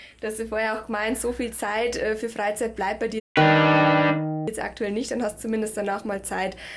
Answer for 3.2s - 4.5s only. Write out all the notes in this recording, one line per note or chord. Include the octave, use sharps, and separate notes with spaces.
D#3 D4 B4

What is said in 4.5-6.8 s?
jetzt aktuell nicht. Dann hast du zumindest danach mal Zeit,